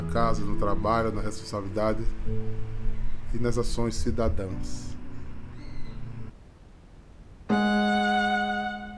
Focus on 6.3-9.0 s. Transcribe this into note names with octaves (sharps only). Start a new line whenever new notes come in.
G#3 F#5